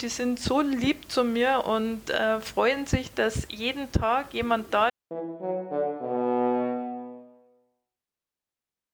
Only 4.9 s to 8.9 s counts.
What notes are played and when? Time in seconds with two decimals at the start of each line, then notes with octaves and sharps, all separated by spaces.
5.11 E3
5.41 F#3
5.72 D3
6.01 B2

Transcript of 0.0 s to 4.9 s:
Die sind so lieb zu mir und äh, freuen sich, dass jeden Tag jemand da